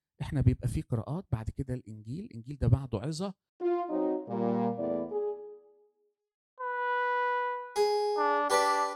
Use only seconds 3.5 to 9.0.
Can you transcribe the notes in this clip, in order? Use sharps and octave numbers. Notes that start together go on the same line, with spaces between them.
F4
F#3 C4 D#4
A#2 G3 A#3
E2 A3 B3 E4 D5
G#4
B4
G#4
D4
D4 G4 B4 D5